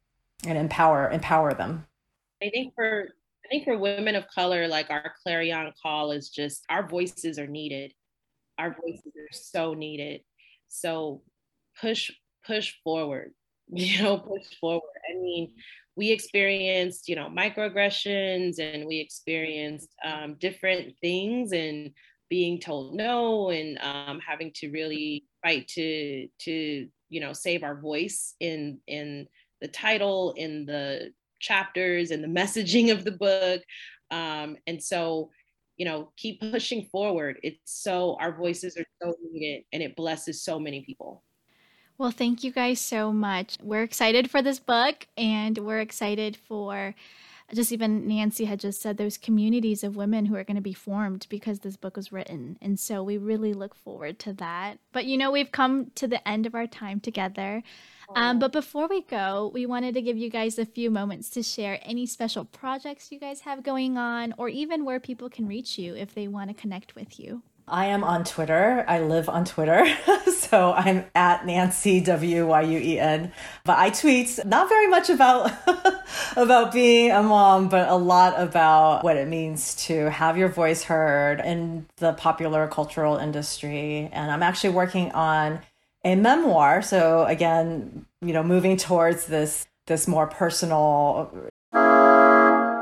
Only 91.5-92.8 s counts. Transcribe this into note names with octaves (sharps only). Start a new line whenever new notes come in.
A#3 C#4 E4 G#4